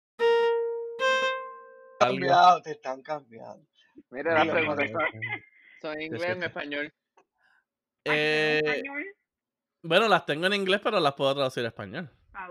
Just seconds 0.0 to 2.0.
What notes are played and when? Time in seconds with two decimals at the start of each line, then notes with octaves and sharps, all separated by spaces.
0.20 A#4
1.00 C5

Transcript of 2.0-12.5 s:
largo. cambiado, te están cambiando. Mira preguntas. Manuel. Son, son en Sí, inglés o español. Eh, español? bueno, las tengo en inglés, pero las puedo traducir a español. Ah,